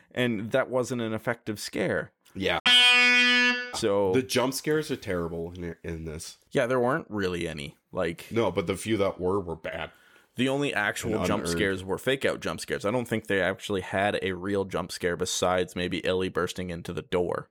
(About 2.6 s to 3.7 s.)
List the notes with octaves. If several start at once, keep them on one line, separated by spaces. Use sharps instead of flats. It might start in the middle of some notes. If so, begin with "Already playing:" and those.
B3